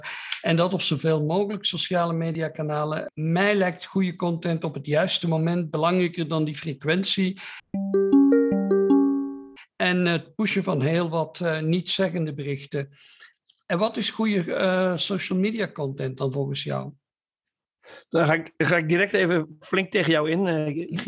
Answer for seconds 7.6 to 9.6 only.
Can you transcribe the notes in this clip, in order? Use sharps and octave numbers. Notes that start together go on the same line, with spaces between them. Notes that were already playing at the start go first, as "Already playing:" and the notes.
G3
G4
C#4
A#4
G3
G4
C#4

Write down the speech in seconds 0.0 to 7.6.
en dat op zoveel mogelijk sociale mediakanalen. Mij lijkt goede content op het juiste moment belangrijker dan die frequentie.